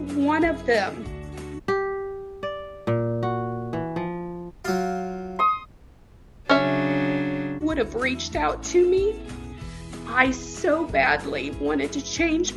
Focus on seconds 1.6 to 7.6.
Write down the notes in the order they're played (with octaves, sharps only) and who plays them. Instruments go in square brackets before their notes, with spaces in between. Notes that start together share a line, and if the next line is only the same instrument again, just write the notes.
[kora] G4
D5
A#2
F#4
E3
F3
[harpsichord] F#3 F4
[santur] C6 D#6
[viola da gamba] C#3 F#3 D4 [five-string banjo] C#4 E5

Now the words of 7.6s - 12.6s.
would have reached out to me, I so badly wanted to change